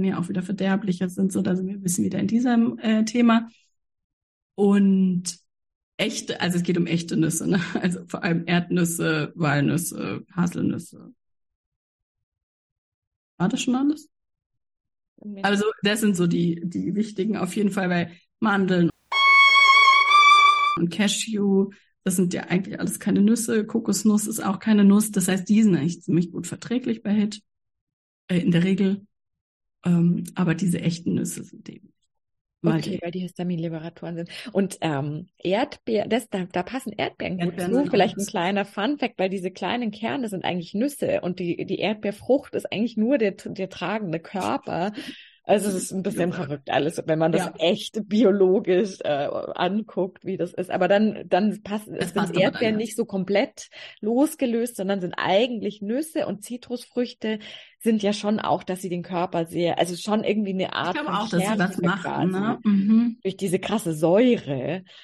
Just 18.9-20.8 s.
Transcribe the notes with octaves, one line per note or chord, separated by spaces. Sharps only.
C#6
D6